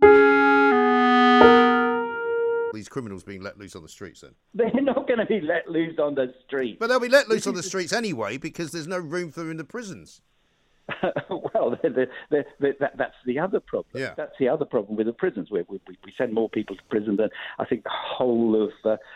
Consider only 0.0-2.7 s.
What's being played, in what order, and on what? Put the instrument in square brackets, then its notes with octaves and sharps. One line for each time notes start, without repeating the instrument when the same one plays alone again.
[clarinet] C#4 [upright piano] G#4
[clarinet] B3
[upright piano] A#4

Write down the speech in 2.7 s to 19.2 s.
these criminals being let loose on the streets then? they're not going to be let loose on the street. But they'll be let loose on the streets anyway because there's no room for them in the prisons. well, they're, they're, they're, that, that's the other problem. Yeah. That's the other problem with the prisons. We, we, we send more people to prison than I think the whole of, uh,